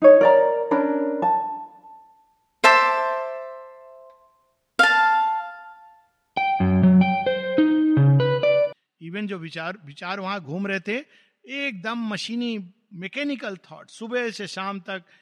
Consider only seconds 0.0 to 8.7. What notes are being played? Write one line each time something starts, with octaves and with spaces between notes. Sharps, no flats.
D#4 C#5
A#4 D5 A#5
C#4 D4 A#4 B5
A5
C5 E5 A5 D6
F5 A5
G5
F#2
F#3
G5
C5
D#4
C#3
B4
D5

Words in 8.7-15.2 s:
even जो विचार विचार वहाँ घूम रहे थे, एकदम मशीनी मैकेनिकल थॉट सुबह से शाम तक